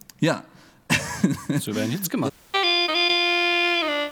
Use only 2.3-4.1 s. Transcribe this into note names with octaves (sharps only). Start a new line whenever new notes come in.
G4
F4
D#4
F4
F4
D#4
D4